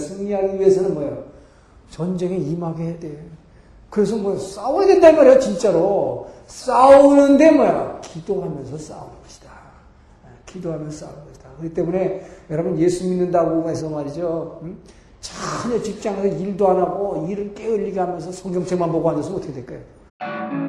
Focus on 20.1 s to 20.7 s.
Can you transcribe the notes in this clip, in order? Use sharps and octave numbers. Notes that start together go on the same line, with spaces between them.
A2 E3 G3 D5 F#5
E3 A3 C#4